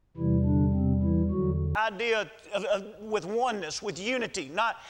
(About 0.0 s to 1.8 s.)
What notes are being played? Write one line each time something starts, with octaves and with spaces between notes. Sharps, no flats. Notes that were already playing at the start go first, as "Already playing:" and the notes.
E2 C3 E3 G3 E4
D3 D4
C3 C4
E3 E4
E2 D3 F#3 F#4